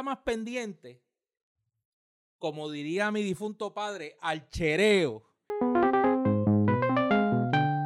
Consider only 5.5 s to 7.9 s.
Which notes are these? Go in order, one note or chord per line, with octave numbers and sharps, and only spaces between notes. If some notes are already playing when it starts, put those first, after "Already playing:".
Already playing: G#4
B3
F4
C4 G4
G4
C4 G#4
G#2 C5
G#2
B2 B4
C5
C4
D5
G#3 F5
B2
D3 G5